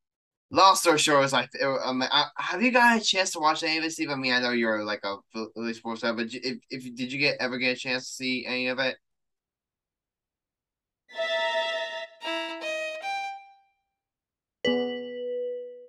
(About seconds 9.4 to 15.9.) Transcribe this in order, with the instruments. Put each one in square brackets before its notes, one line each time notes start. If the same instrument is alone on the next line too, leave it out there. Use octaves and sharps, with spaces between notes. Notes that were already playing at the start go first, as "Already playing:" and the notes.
[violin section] E5 A#5 A6 B6
[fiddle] E4 A#5
D#5
G5
[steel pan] B3 G#4 D5 [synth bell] B4